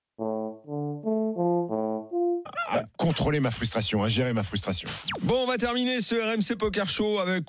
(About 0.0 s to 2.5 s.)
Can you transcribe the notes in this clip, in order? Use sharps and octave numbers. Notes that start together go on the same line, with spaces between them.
A2
D3
A3
F3
A2
F4